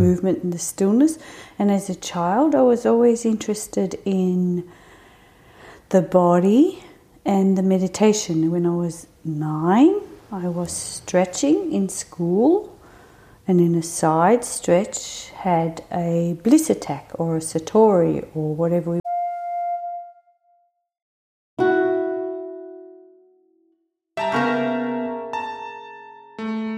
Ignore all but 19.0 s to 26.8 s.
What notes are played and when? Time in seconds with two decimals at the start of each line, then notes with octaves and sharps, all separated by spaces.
19.05 F5
21.59 E4 F#4
24.17 G3 E5 A5 A#5
24.32 C#3 A#3 B3 A#4 C#6 G6
25.33 A5 A#5
26.38 A3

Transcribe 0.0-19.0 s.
movement and the stillness. And as a child, I was always interested in the body and the meditation. When I was nine, I was stretching in school, and in a side stretch, had a bliss attack or a satori or whatever we